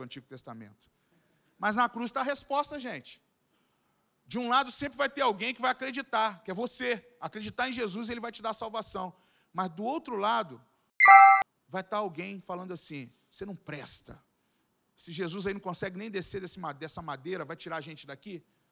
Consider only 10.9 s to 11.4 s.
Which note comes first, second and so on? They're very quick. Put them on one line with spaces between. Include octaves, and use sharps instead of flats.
C7 B6 D6 G5 E6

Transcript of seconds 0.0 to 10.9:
o Antigo Testamento. Mas na cruz está a resposta, gente. De um lado sempre vai ter alguém que vai acreditar, que é você. Acreditar em Jesus, ele vai te dar salvação. Mas do outro lado,